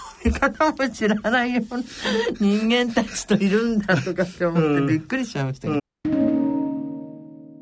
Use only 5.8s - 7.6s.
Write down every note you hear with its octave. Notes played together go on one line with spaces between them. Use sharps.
D#3 G#3 D#4
C#4
A#3
C#4